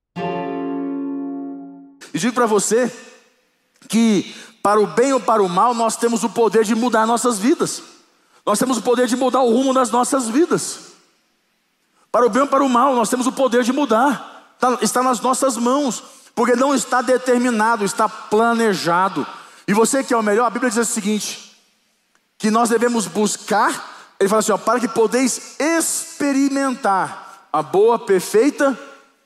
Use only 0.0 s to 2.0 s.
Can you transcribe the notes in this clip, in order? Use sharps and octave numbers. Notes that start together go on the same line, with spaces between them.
F3 C#4 F4 G4 A4 C#5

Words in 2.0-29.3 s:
E digo para você que, para o bem ou para o mal, nós temos o poder de mudar nossas vidas. Nós temos o poder de mudar o rumo das nossas vidas. Para o bem ou para o mal, nós temos o poder de mudar. Tá, está nas nossas mãos. Porque não está determinado, está planejado. E você que é o melhor, a Bíblia diz o seguinte: que nós devemos buscar, ele fala assim: ó, para que podeis experimentar a boa, perfeita